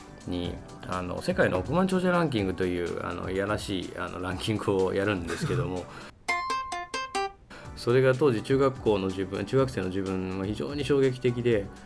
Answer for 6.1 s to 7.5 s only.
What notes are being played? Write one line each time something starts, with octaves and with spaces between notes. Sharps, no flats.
F4 C6
C5
F4
C5
G4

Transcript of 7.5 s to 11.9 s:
それが当時中学校の自分中学生の自分は非常に衝撃的で